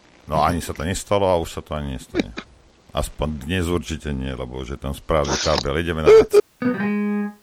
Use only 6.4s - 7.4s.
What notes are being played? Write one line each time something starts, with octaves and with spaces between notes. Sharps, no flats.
B3
F#3
G3
G#3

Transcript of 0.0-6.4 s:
No ani sa to nestalo a už sa to ani nestane. Aspoň dnes určite nie, lebo už je tam správny kábel. Ideme na vec.